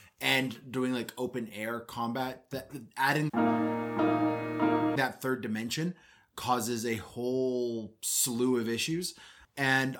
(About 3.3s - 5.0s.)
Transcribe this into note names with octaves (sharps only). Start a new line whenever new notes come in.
A#2 A#3 D#4
A#2 A#3 D#4
A#2 A#3 D#4